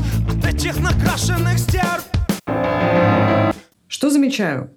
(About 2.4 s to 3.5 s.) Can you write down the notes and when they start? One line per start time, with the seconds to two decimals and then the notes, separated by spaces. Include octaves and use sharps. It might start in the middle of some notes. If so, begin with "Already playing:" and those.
2.47 A1 C4 D4
2.64 A1
2.80 F3 C4 D4
2.95 G#2
3.11 D#3 C#4 D#4
3.28 E4